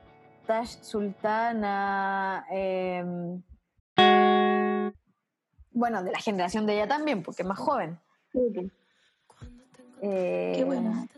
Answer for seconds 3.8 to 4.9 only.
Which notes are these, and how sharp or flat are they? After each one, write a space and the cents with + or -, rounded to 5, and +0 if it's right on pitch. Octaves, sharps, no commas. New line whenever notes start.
G#3 +0 F#4 +0